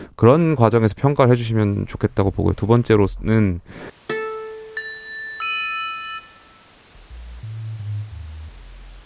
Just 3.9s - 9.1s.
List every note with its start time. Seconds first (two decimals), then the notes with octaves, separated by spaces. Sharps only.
4.10 A4
4.77 A6
5.40 E6 D#7
6.95 D#1
7.10 A#1
7.43 A2
7.79 G#2
8.11 D#2
8.48 F1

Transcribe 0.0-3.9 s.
그런 과 과정에서 평가를 해주시면 좋겠다고 보고요. 두 번째로는